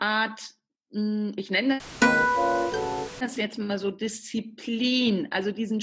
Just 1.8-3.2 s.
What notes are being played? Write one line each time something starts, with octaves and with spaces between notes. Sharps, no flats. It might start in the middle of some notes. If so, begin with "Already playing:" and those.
C#2 D#3 A#3 C4 A#4 B4
A#2 C#4 F4
A1 C#3 F#4 A4 G6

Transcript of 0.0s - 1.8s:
Art, hm, ich nenne